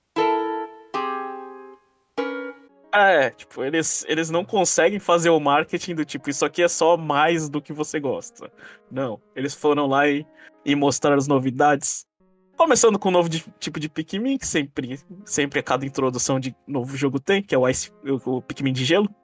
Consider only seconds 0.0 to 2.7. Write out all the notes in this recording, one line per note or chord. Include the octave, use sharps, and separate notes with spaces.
E4 A4 A#4
C4 G4 G#4
C#4 A#4 B4